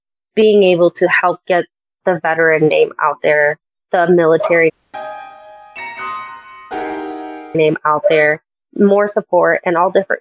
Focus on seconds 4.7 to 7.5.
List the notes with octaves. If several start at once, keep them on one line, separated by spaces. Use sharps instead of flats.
D#5 G5 G#5
A#5 A#6 C#7 E7
C6 D#6 F#6 A#6 C#7
D#4 E4 G4 G#4 A#4 F#5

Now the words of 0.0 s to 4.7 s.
being able to help get the veteran name out there, the military